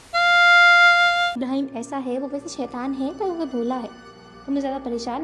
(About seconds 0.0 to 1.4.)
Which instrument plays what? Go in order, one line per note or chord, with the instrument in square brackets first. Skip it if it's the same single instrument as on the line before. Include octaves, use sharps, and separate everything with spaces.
[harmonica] F5